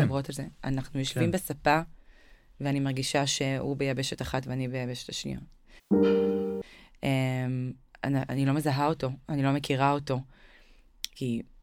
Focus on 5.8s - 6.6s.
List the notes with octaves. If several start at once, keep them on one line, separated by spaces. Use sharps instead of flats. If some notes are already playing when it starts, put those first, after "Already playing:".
G3 D4 G4 A#4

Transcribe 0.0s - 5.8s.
מדברות על זה. אנחנו יושבים כן. בספה ואני מרגישה שהוא ביבשת אחת ואני ביבשת השנייה.